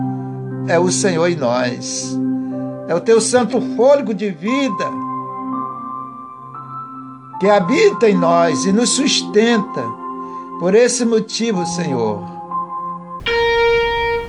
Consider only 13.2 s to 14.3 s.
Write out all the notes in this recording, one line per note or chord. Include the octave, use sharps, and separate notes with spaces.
A#4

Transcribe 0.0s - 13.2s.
É o Senhor em nós. É o teu santo fôlego de vida que habita em nós e nos sustenta. Por esse motivo, Senhor,